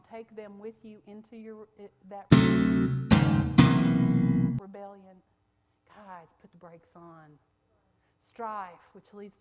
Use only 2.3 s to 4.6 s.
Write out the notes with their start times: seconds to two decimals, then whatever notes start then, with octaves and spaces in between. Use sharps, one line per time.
2.31 D2 C3 F#3 A3
3.11 F1 D#2 G#2 C#3
3.58 B1 C3 E3 A#3